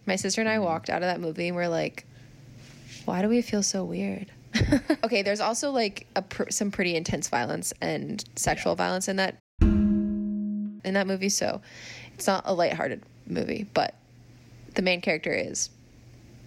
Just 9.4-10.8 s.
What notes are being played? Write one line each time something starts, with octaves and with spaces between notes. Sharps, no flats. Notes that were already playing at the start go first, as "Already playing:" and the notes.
G#3 E4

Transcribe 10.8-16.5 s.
in that movie, so it's not a lighthearted movie, but the main character is